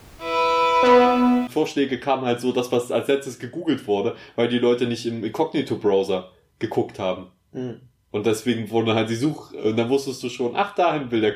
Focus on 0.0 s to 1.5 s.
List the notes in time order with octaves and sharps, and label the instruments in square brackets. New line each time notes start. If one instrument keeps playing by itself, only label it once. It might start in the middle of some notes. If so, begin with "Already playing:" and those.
[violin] E4 B4
[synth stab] B3